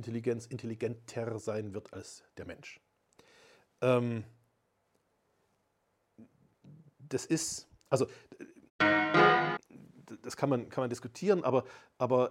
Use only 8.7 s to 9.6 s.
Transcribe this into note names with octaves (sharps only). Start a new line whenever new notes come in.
G#2 D#4
F3 G#3 B3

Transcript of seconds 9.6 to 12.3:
das kann man, kann man diskutieren, aber, aber